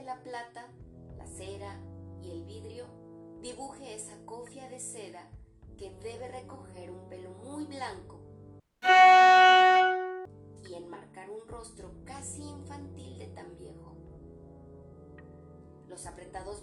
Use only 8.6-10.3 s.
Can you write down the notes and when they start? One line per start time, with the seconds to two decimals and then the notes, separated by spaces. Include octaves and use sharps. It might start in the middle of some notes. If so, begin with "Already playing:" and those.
8.84 F#4 F#5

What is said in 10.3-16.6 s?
y enmarcar un rostro casi infantil de tan viejo. Los apretados